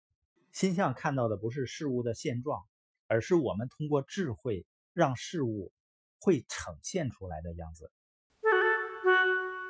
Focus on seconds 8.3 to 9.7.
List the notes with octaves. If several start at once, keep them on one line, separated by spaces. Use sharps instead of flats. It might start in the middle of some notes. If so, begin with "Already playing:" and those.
A4
F#4
A4
F#4